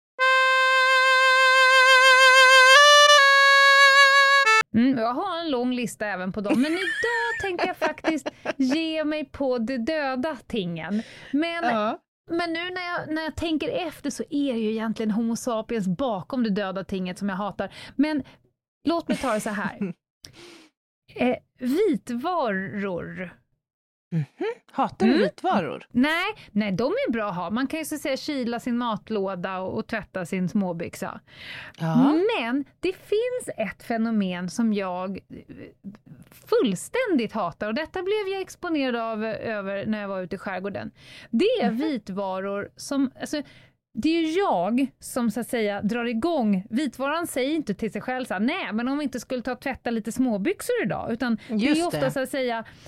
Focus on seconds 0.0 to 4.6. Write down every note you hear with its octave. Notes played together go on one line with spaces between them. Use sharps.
C5
D5
D5
C#5
A4